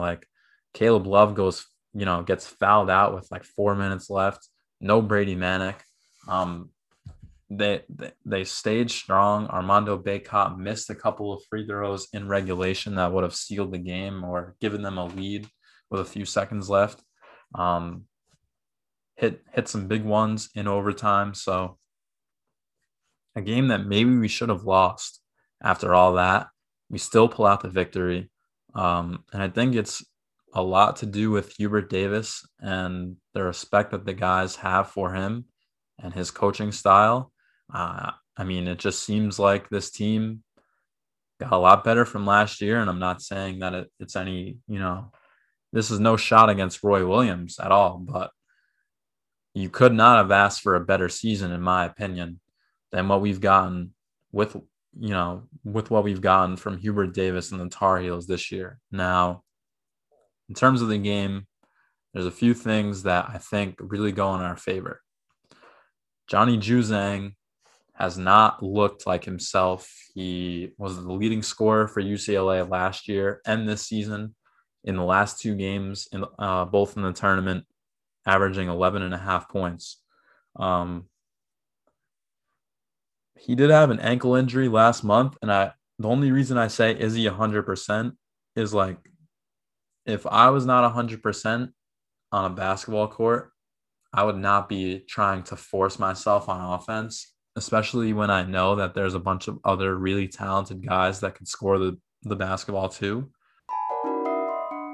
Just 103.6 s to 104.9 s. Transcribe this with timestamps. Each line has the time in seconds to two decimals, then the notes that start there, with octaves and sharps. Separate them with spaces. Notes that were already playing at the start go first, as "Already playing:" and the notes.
103.69 G#5 A5 B5
103.90 A#4 C#5 D5 F#5
104.04 C#4 D#4 E4 F#4 A#4 B5
104.25 D5 E5 F#5 D#6 E6 C7
104.48 D#5 B5 C6 D#6
104.71 D4 F#5 C#7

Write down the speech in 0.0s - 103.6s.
Like Caleb Love goes you know, gets fouled out with like four minutes left. No Brady Manek. Um, they, they they stayed strong. Armando Bacot missed a couple of free throws in regulation that would have sealed the game or given them a lead with a few seconds left. Um, hit hit some big ones in overtime. So a game that maybe we should have lost after all that. We still pull out the victory. Um, and I think it's a lot to do with Hubert Davis and the respect that the guys have for him and his coaching style. Uh, I mean, it just seems like this team got a lot better from last year. And I'm not saying that it, it's any, you know, this is no shot against Roy Williams at all, but you could not have asked for a better season, in my opinion, than what we've gotten with, you know, with what we've gotten from Hubert Davis and the Tar Heels this year. Now, in terms of the game, there's a few things that I think really go in our favor. Johnny Juzang has not looked like himself. He was the leading scorer for UCLA last year and this season in the last two games, in uh, both in the tournament, averaging 11 and a half points. Um, he did have an ankle injury last month, and I the only reason I say is he 100% is like if I was not 100% on a basketball court, I would not be trying to force myself on offense, especially when I know that there's a bunch of other really talented guys that can score the, the basketball too.